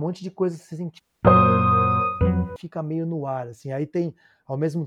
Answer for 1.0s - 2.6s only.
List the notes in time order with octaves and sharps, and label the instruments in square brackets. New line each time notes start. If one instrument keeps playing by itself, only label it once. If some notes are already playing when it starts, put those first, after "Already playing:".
[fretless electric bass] F#2 A#2 [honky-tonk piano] F#3 A#3 C5 [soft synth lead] D#6
[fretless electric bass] F2 F3 F#3 [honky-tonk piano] B4